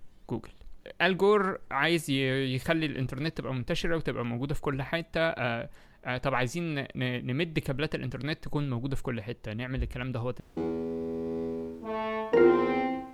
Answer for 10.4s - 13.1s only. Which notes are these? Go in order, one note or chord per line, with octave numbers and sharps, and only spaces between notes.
E2
A3
E2 C4 F4 A#4